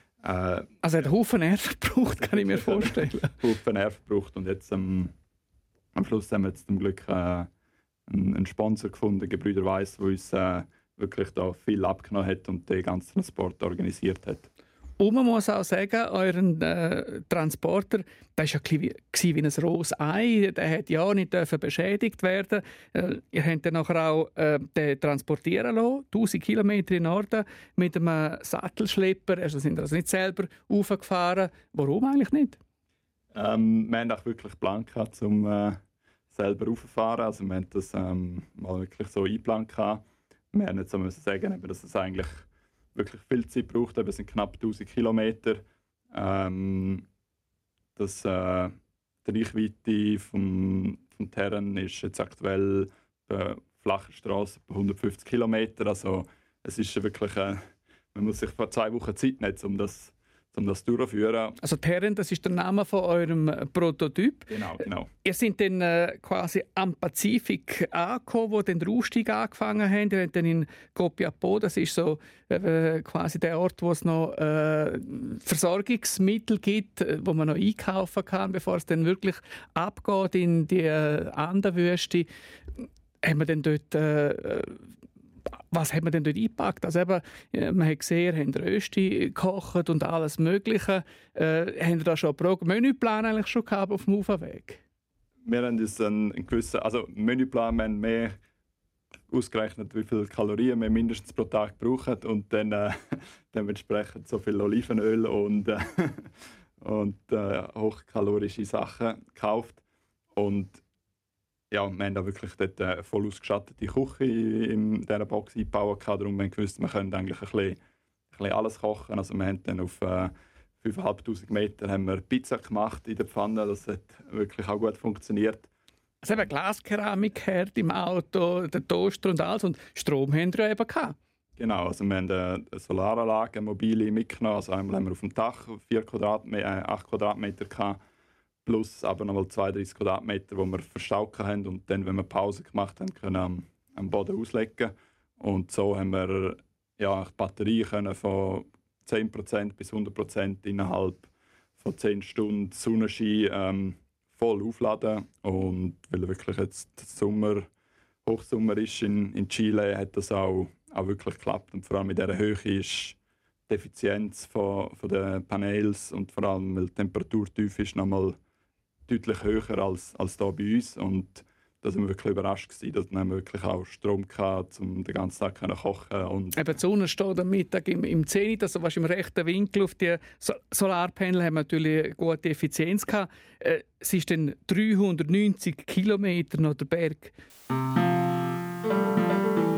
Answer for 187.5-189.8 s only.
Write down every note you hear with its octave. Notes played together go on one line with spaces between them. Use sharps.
C3
F3
A3
G3
A3
F3
G3
A3
E3